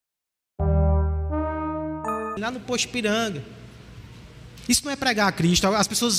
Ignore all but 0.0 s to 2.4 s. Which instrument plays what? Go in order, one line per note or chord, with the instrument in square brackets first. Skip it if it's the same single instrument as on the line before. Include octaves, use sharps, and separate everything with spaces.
[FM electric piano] D#2 [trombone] G3
[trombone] D#4
[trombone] A3 [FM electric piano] A5 D#6